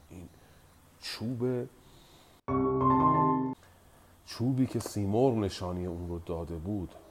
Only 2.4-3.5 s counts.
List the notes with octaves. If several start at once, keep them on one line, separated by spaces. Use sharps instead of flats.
C2 C#6
C3
C2 C6
A5
D#3 C6
C3 A5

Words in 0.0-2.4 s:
این چوب